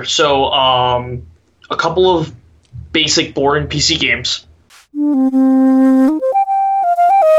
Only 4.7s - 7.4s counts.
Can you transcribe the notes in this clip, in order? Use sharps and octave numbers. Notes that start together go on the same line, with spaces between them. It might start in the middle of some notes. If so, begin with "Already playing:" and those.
D4
C4
C4
D#4
C5
G5
G5
F5
F5
G5
D#5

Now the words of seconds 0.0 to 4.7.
So, um, a couple of basic, boring PC games,